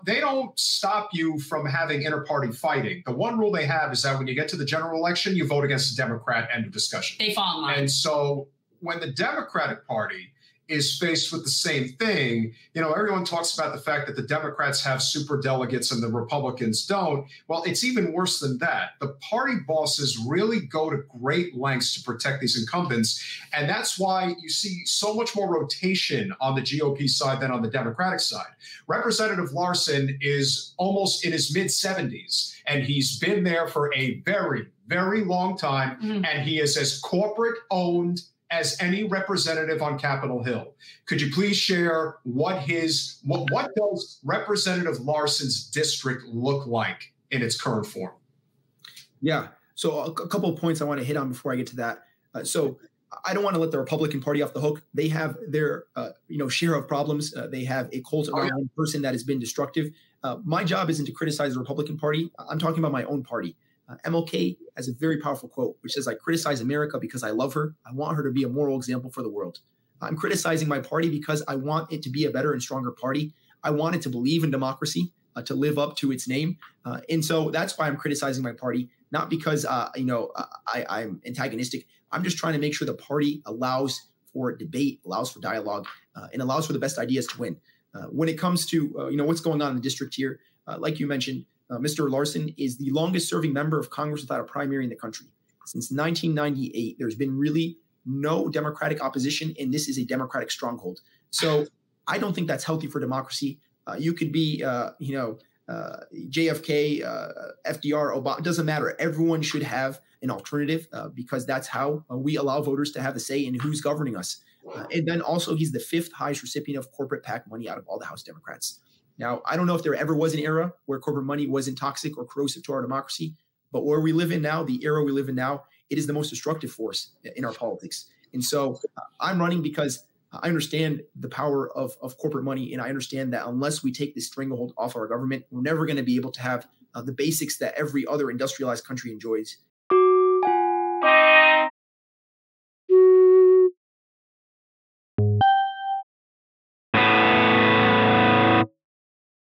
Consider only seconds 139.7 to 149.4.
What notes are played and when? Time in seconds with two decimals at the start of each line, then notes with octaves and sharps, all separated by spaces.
139.90 F#4 D6
140.43 F4 F#5 G#5
141.03 C4 D#4 D#5 D6
141.34 A#5 A#6
142.90 F#4
145.18 G#2
145.41 G5
146.94 A2 B3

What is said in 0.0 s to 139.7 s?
they don't stop you from having inter-party fighting. The one rule they have is that when you get to the general election, you vote against the Democrat. End of discussion. They fall in line. And so when the Democratic Party is faced with the same thing. You know, everyone talks about the fact that the Democrats have super delegates and the Republicans don't. Well, it's even worse than that. The party bosses really go to great lengths to protect these incumbents. And that's why you see so much more rotation on the GOP side than on the Democratic side. Representative Larson is almost in his mid 70s, and he's been there for a very, very long time. Mm. And he is as corporate owned as any representative on Capitol Hill. Could you please share what his what what does Representative Larson's district look like in its current form? Yeah. So a, couple of points I want to hit on before I get to that. Uh, so I don't want to let the Republican Party off the hook. They have their uh, you know share of problems. Uh, they have a cult around oh, yeah. person that has been destructive. Uh, my job isn't to criticize the Republican Party. I'm talking about my own party. Uh, MLK has a very powerful quote, which says, I criticize America because I love her. I want her to be a moral example for the world. I'm criticizing my party because I want it to be a better and stronger party. I want it to believe in democracy, uh, to live up to its name. Uh, and so that's why I'm criticizing my party, not because, uh, you know, I, I'm antagonistic. I'm just trying to make sure the party allows for debate, allows for dialogue, uh, and allows for the best ideas to win. Uh, when it comes to, you know, what's going on in the district here, like you mentioned, uh, Mr. Larson is the longest serving member of Congress without a primary in the country. Since 1998, there's been really no Democratic opposition, and this is a Democratic stronghold. So I don't think that's healthy for democracy. Uh, you could be, uh, you know, uh, JFK, uh, FDR, Obama, it doesn't matter. Everyone should have an alternative uh, because that's how we allow voters to have a say in who's governing us. and then also, he's the fifth highest recipient of corporate PAC money out of all the House Democrats. Now, I don't know if there ever was an era where corporate money wasn't toxic or corrosive to our democracy, but where we live in now, the era we live in now, it is the most destructive force in our politics. And so uh, I'm running because I understand the power of, of corporate money, and I understand that unless we take this stranglehold off our government, we're never going to be able to have uh, the basics that every other industrialized country enjoys,